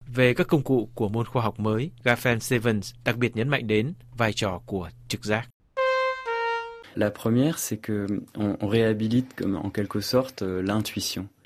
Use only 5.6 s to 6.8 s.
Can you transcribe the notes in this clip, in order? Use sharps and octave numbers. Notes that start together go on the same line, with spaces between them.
C5
A#4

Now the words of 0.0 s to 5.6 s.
Về các công cụ của môn khoa học mới, Gaffen Stevens đặc biệt nhấn mạnh đến vai trò của trực giác.